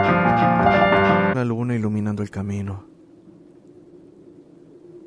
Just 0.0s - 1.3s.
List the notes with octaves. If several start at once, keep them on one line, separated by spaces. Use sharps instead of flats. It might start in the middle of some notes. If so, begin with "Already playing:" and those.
Already playing: G2 F5
F3
A#2
F3
G2
F5
F3 D5
F5
G2
F3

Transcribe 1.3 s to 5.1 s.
la luna iluminando el camino.